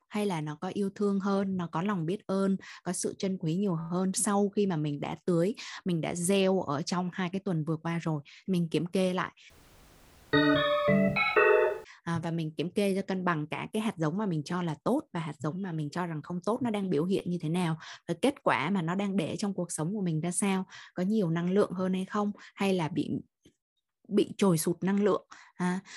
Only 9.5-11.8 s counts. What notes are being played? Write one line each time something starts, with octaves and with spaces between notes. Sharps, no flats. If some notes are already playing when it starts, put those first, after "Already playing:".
D3 D4 D#5 D#6 F#6
D5 C#6 D#6
D3 G3 E5
F#5 G#5 E6
F#4 G#4 A4 B4 D#5 A5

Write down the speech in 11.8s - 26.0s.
À, và mình kiểm kê cho cân bằng cả cái hạt giống mà mình cho là tốt và hạt giống mà mình cho rằng không tốt nó đang biểu hiện như thế nào và kết quả mà nó đang để trong cuộc sống của mình ra sao có nhiều năng lượng hơn hay không hay là bị bị trồi sụt năng lượng à,